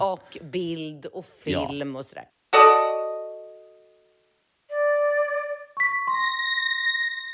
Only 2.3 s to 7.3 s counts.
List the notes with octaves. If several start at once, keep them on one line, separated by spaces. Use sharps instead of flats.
F#4 A4 D5 D#5
D5
C#6 B6
C6 A#6